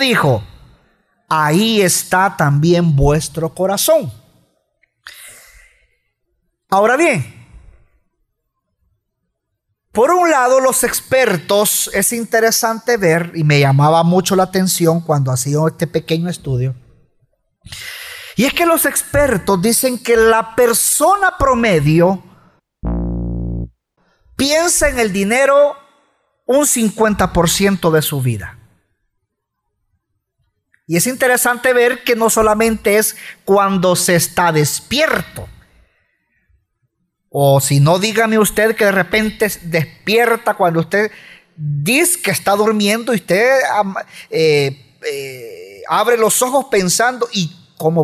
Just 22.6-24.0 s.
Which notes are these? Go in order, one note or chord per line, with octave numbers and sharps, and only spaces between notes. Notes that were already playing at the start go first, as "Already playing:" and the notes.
A#1